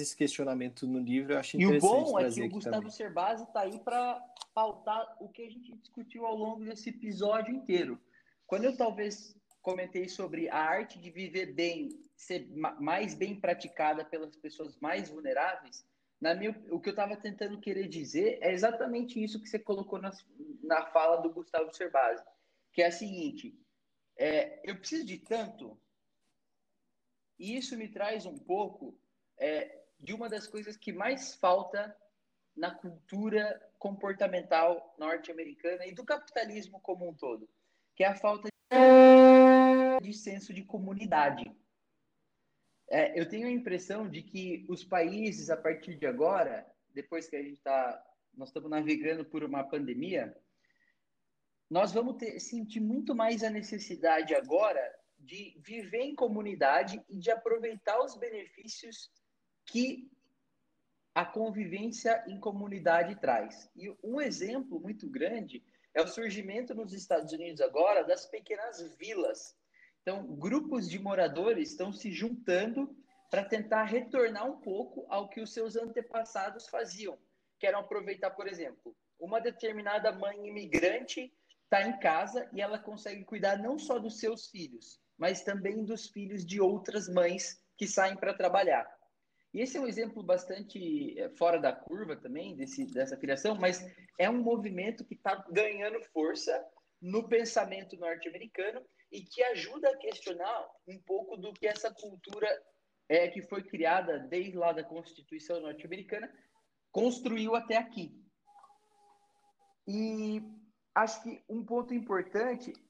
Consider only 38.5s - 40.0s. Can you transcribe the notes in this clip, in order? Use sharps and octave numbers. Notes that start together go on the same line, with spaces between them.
C4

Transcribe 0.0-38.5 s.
esse questionamento no livro, eu acho interessante. E o bom é que o Gustavo Cerbasi está aí para pautar o que a gente discutiu ao longo desse episódio inteiro. Quando eu talvez comentei sobre a arte de viver bem ser mais bem praticada pelas pessoas mais vulneráveis, na minha, o que eu estava tentando querer dizer é exatamente isso que você colocou na, na fala do Gustavo Cerbasi, que é a seguinte: é, eu preciso de tanto, e isso me traz um pouco é, de uma das coisas que mais falta na cultura comportamental norte-americana e do capitalismo como um todo, que é a falta